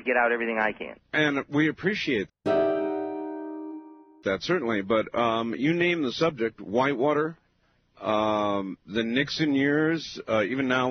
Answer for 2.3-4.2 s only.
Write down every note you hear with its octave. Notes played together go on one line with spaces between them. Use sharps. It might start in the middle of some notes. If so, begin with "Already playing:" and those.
D#4 G4 D5 E5 F#5